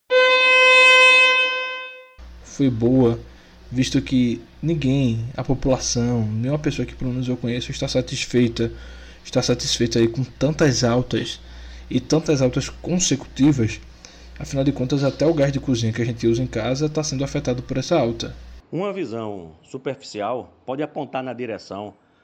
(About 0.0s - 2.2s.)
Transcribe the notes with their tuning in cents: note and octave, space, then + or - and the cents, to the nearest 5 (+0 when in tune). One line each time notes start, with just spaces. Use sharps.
C5 -35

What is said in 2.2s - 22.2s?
foi boa, visto que ninguém, a população, nenhuma pessoa que pelo menos eu conheço, está satisfeita está satisfeito aí com tantas altas e tantas altas consecutivas, afinal de contas até o gás de cozinha que a gente usa em casa está sendo afetado por essa alta. Uma visão superficial pode apontar na direção